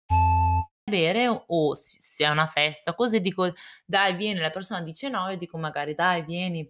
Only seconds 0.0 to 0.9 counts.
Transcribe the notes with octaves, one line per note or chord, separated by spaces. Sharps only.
F2 A5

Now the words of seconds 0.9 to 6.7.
bere o se è una festa, così dico dai vieni, la persona dice no, io dico magari dai vieni,